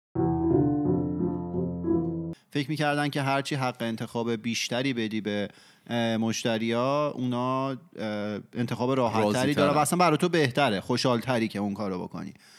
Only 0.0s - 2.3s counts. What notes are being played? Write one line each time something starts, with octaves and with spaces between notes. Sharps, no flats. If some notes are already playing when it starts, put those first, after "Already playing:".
E2
E4
D3 F4
F2
F3
F2
E4
E3 F4